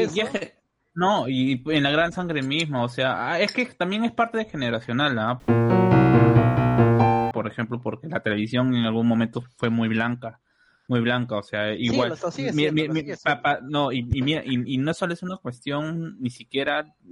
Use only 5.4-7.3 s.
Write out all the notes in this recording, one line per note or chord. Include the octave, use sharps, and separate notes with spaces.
A#2
F#3
C2
A#2
B1
B1
A#2
A#2 G5 A5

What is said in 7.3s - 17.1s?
Por ejemplo, porque la televisión en algún momento fue muy blanca, muy blanca, o sea, igual. no, y, y mira, y, y no solo es una cuestión ni siquiera